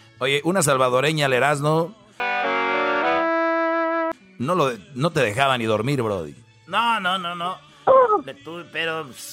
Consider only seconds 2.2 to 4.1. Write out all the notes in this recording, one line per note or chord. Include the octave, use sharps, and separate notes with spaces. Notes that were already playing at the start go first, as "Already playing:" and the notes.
Already playing: G3 B3
F#3 A#3 C#4
D4
G3 B3 E4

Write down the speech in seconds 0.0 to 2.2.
Oye, una salvadoreña al Erasmo